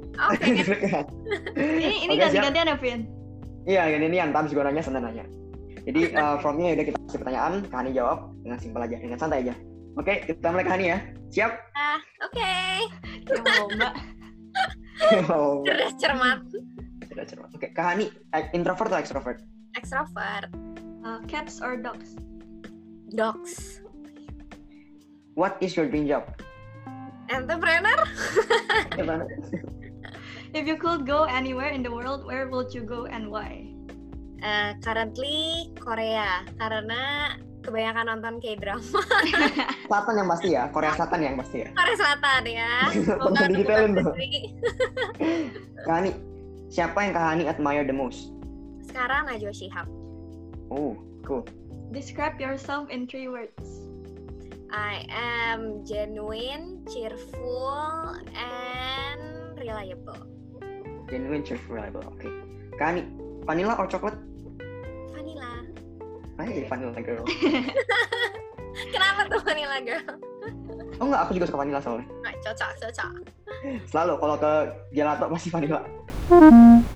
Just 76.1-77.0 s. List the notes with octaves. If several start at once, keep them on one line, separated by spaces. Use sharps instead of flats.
F4
D#4
A#3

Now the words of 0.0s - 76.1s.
oke Ini ini ganti-gantian ya, Vin? Iya, nih Antam juga nanya, Sana nanya. Jadi uh, formnya udah kita kasih pertanyaan, Kak Hani jawab dengan simpel aja, dengan santai aja. Oke, kita mulai Kak Hani ya. Siap? oke Kayak mau mbak. Cerdas cermat Sudah cermat. Oke, Kak Hani, eh, introvert atau extrovert? extrovert Uh, cats or dogs? dogs What is your dream job? Entrepreneur? If you could go anywhere in the world, where would you go and why? Eh, currently Korea karena kebanyakan nonton K-drama Selatan yang pasti ya, Korea Selatan yang pasti ya. Korea Selatan ya. Perlu didetailin tuh. negeri. Kak Hani, siapa yang Kak Hani admire the most? Sekarang Najwa Shihab. Oh, cool. Describe yourself in three words. I am genuine, cheerful, and reliable. Genuine, cheerful, reliable. Oke. Kak Hani, vanilla or chocolate? Vanilla. Jadi vanilla girl. Kenapa tuh vanilla girl? Oh enggak, aku juga suka vanilla soalnya. Nggak cocok, cocok. Selalu kalau ke gelato pasti vanilla.